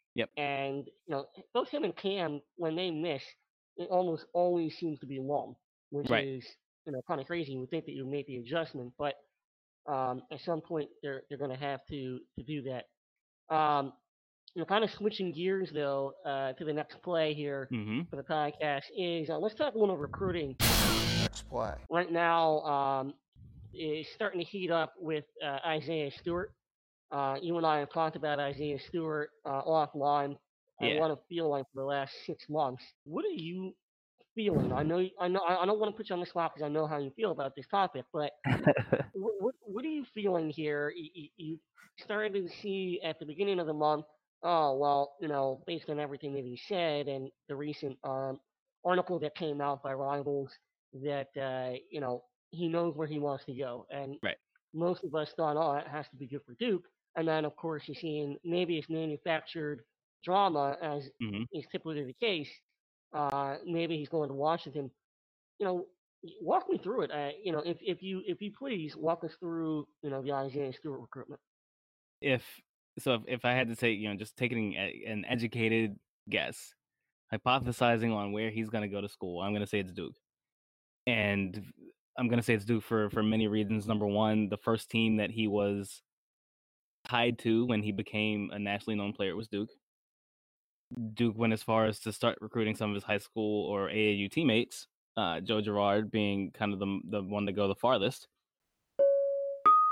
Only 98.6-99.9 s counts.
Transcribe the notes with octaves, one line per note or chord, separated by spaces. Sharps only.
C#5
D#6